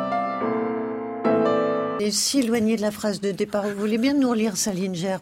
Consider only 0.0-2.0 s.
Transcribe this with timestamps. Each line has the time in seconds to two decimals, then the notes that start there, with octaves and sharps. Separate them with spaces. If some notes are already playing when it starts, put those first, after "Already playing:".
Already playing: E2 C3 G3 D5 E5
0.12 F5
0.41 C2 A#2 A3 C4
1.24 A#1 A2 E3 A3 C4 E5
1.45 D5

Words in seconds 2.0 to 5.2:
est si éloigné de la phrase de départ. Vous voulez bien nous relire Salinger,